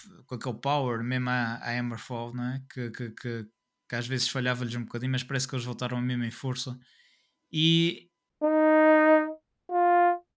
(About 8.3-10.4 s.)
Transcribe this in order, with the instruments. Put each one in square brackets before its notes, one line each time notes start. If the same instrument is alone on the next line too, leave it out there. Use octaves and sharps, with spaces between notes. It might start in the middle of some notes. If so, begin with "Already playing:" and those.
[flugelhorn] D#4
F4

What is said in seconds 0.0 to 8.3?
com aquele power mesmo a, a Hammerfall, não é? que, que, que, que às vezes falhava-lhes um bocadinho, mas parece que eles voltaram mesmo em força. E